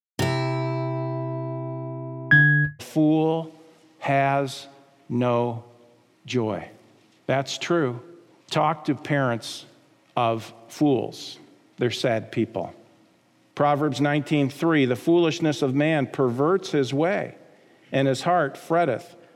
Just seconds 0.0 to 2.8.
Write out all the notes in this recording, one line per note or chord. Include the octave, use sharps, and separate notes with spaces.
C3 E4
D3 G#6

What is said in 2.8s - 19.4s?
fool has no joy. That's true. Talk to parents of fools. They're sad people. Proverbs 19:3 The foolishness of man perverts his way, and his heart fretteth